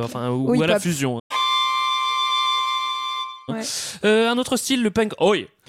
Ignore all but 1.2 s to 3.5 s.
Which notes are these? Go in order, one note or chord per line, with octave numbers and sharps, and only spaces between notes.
C6 D6